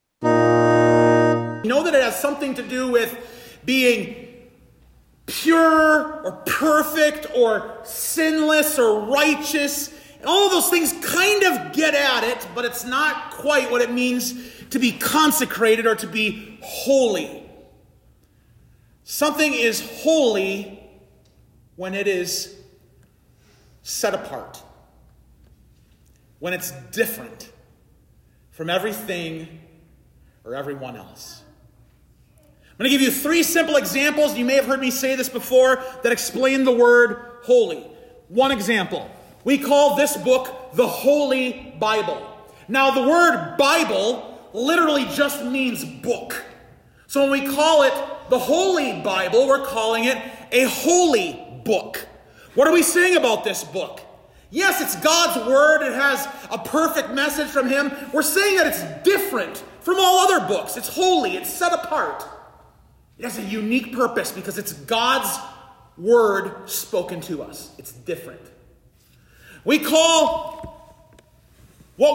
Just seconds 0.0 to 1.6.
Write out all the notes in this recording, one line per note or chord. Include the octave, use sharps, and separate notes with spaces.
A#2 D#4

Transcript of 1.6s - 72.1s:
know that it has something to do with being pure or perfect or sinless or righteous and all of those things kind of get at it, but it's not quite what it means to be consecrated or to be holy. Something is holy when it is set apart, when it's different from everything or everyone else. I'm going to give you three simple examples. You may have heard me say this before that explain the word holy. One example we call this book the Holy Bible. Now, the word Bible literally just means book. So when we call it the Holy Bible, we're calling it a holy book. What are we saying about this book? Yes, it's God's Word. It has a perfect message from Him. We're saying that it's different from all other books. It's holy, it's set apart. It has a unique purpose because it's God's Word spoken to us. It's different. We call what